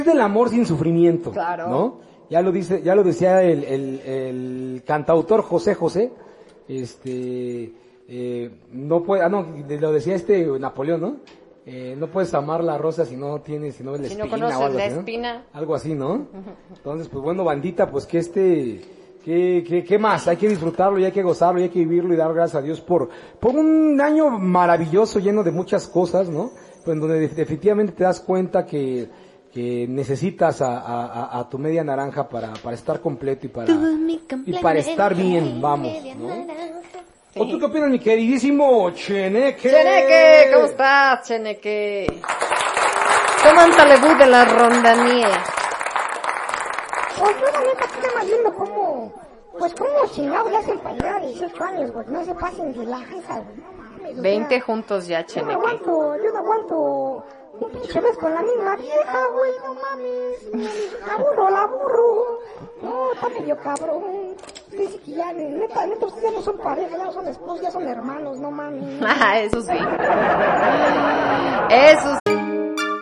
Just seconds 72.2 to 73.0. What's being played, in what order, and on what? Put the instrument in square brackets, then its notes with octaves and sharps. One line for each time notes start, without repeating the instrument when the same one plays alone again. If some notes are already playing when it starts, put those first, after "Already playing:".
[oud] G#3 D4 D#4 [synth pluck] G#4 D7
[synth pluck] D6 F6 A6